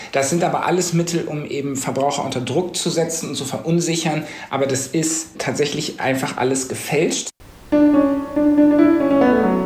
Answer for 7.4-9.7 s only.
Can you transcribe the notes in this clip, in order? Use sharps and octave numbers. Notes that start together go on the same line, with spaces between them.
D4
C#4
D4
D4
D4
E4
C#4
C#4
B3
A3
F#3